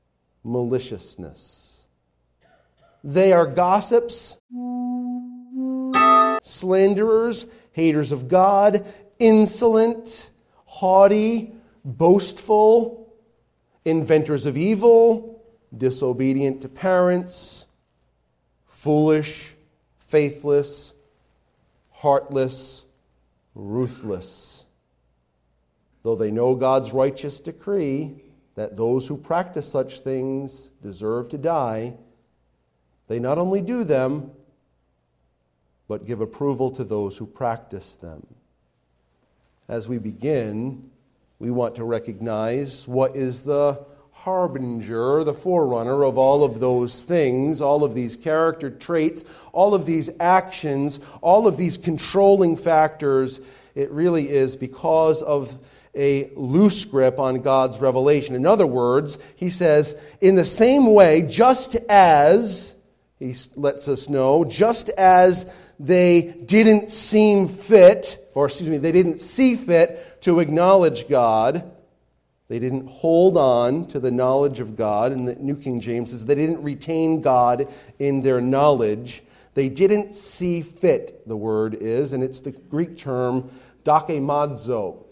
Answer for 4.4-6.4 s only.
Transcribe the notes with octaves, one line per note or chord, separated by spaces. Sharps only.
B3
C4
G4 A4 E5 D#6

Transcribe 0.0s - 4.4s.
maliciousness. They are gossips,